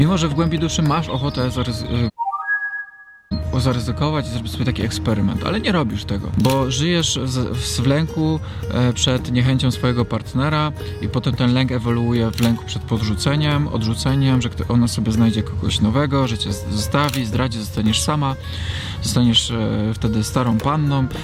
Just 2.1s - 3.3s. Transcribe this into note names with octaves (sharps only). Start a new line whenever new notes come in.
A#5
G5
D6
D#6
G#6